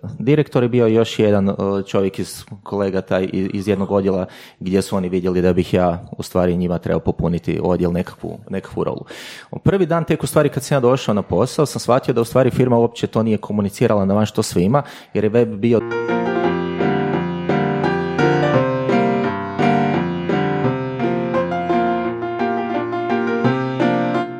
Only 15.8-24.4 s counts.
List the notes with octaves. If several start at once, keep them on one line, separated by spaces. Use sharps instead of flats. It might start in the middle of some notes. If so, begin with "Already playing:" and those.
Already playing: A#2
A#4
F3 A#3 A#4
G4
F4
F2 G4
D3 G3 A#3
F2
D3 G3 A#3
F2 G4
D3 F3 A#4
D5
C3 C5
G3 A#3
G2
D3 G3 A#3
F2
D3 G3
C3
F3 A#3
F2 C5
F5
F3 A#3 F4
F4
A#2
F4
A#3 G4
G4
F4
A#2 D4
F4
A#3 G4
A#4
C3 G4
F3 A#3 D4
F4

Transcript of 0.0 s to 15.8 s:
direktor i bio još jedan uh, čovjek iz kolega taj iz jednog odjela gdje su oni vidjeli da bih ja u stvari njima trebao popuniti odjel nekakvu, nekakvu rolu. Prvi dan tek u stvari kad sam ja došao na posao sam shvatio da u stvari firma uopće to nije komunicirala na van što sve ima, jer je web bio